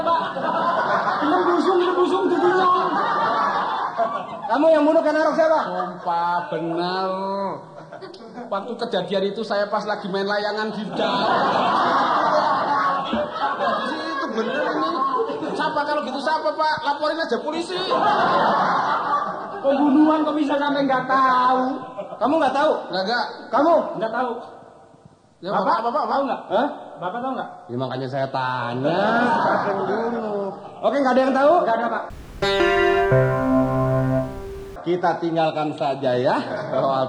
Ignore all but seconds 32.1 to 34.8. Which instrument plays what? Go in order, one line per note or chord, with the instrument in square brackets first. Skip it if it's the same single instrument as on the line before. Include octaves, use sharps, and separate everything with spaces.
[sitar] G3
[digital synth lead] F4
C3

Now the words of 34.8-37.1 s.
Kita tinggalkan saja ya soal